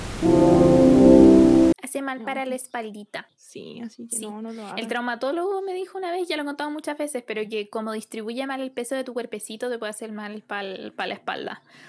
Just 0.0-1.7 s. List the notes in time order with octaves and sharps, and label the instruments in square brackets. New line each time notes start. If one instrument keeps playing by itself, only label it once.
[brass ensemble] D2 C3 F3 [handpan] E4
[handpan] D4
C4
C4
[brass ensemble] C2 C3 G3 [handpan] D4
[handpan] E4
E4
E4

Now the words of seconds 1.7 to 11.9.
Hace mal No. para la espaldita. Sí, así que Sí. no, no lo hago. El traumatólogo me dijo una vez, ya lo he contado muchas veces, pero que como distribuye mal el peso de tu cuerpecito, te puede hacer mal para la espalda.